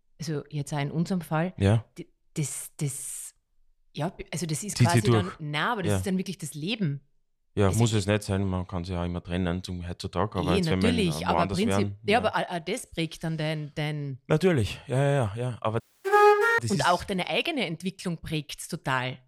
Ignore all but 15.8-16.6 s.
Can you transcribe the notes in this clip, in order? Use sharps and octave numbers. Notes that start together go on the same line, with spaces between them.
G4
G#4
A#4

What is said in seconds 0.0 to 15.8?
also jetzt auch in unserem Fall, Ja, das, das, ja, also das ist Zieht quasi dann, na, aber das Ja. ist dann wirklich das Leben. ja Also muss es nicht sein, man kann sie ja immer trennen zum heutzutage, aber Eh, wenn natürlich, aber Prinzip, wären. ja, aber auch- auch das prägt dann dein, dein Natürlich, ja, ja, ja, ja, aber